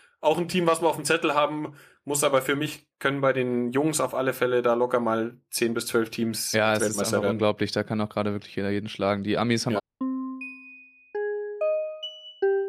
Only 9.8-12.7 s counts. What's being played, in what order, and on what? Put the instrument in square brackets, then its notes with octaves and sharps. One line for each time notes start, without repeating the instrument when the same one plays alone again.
[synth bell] C4
D#7
G#4
D#5
F#7
G4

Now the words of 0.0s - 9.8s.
auch ein Team, was wir auf dem Zettel haben, muss aber für mich können bei den Jungs auf alle Fälle da locker mal 10 bis 12 Teams Ja, es ist einfach werden. unglaublich, da kann auch gerade wirklich jeder jeden schlagen. Die Amis haben ja.